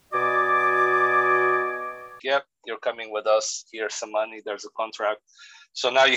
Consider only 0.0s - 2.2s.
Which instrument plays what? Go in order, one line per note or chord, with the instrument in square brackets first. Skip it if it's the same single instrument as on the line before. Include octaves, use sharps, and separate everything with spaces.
[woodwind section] B2 F#4 D5 D#5 G#5 D6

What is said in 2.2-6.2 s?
yep, you're coming with us. Here's some money. There's a contract. So now you